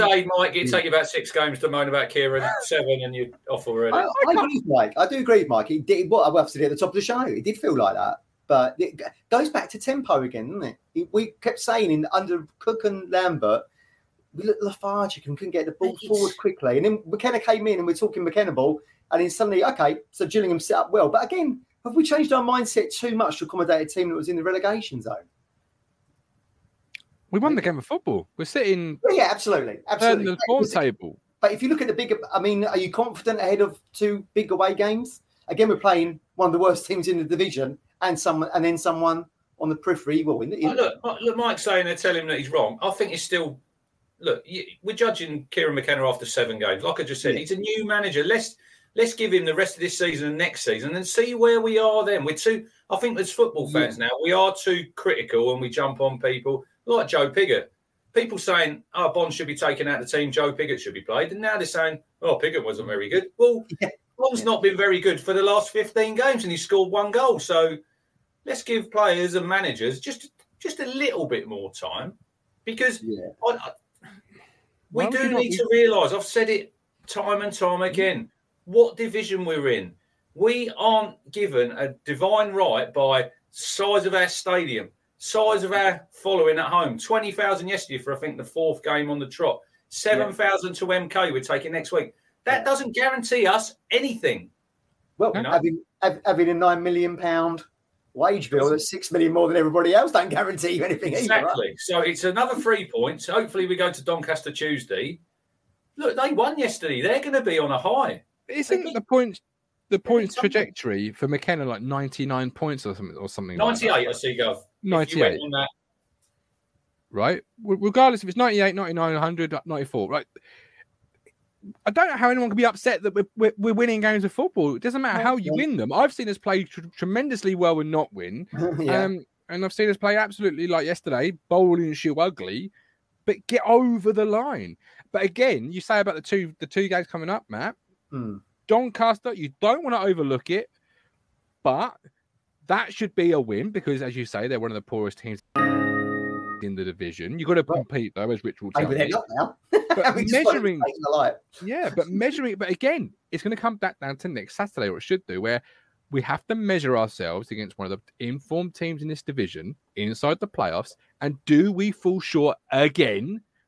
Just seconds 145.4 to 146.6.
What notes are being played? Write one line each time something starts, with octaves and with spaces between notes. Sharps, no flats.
G#2 C#3 D#6 A#6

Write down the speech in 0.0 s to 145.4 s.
say, Mike, it'd take you about six games to moan about Kieran, seven, and you're off already. I, I, I agree with Mike. I do agree with Mike. He did what I have to do at the top of the show. It did feel like that. But it goes back to tempo again, doesn't it? We kept saying in under Cook and Lambert, we looked lethargic and couldn't get the ball forward quickly. And then McKenna came in and we're talking McKenna ball, and then suddenly, okay, so Gillingham set up well. But again, have we changed our mindset too much to accommodate a team that was in the relegation zone? We won the game of football. We're sitting. Yeah, yeah absolutely, absolutely. the form table. But if you look at the bigger, I mean, are you confident ahead of two big away games? Again, we're playing one of the worst teams in the division, and someone and then someone on the periphery will win. Oh, look, look, Mike's saying they tell him that he's wrong. I think he's still. Look, we're judging Kieran McKenna after seven games. Like I just said, yeah. he's a new manager. Let's let's give him the rest of this season and next season and see where we are then. We're too. I think as football fans yeah. now, we are too critical and we jump on people like Joe Pigott. People saying, "Oh, Bonne should be taken out of the team. Joe Pigott should be played," and now they're saying, "Oh, Pigott wasn't very good." Well, yeah. Bonne's not been very good for the last fifteen games, and he scored one goal. So let's give players and managers just just a little bit more time because yeah. I, I, we Why do need to realise. I've said it time and time again. What division we're in, we aren't given a divine right by size of our stadium, size of our following at home. Twenty thousand yesterday for I think the fourth game on the trot. Seven thousand yeah. to MK. We're taking next week. That doesn't guarantee us anything. Well, you know? having having a nine million pound wage bill that's six million more than everybody else don't guarantee you anything exactly. Either, right? So it's another three points. Hopefully, we go to Doncaster Tuesday. Look, they won yesterday. They're going to be on a high. Isn't the point the points trajectory for McKenna like ninety nine points or something or something? Ninety eight. Like I see, Gov. Ninety eight. Right. Regardless if it's 98, 99, 100, 94, right? I don't know how anyone can be upset that we're, we're, we're winning games of football. It doesn't matter how you win them. I've seen us play tr- tremendously well and not win. yeah. um, and I've seen us play absolutely like yesterday, bowling shoe ugly, but get over the line. But again, you say about the two the two games coming up, Matt. Mm. Doncaster, you don't want to overlook it, but that should be a win because, as you say, they're one of the poorest teams